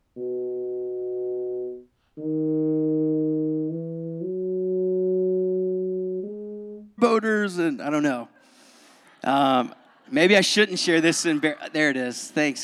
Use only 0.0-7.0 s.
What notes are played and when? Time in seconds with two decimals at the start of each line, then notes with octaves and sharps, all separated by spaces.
0.17 B2
2.18 D#3
3.70 E3
4.21 F#3
6.23 G#3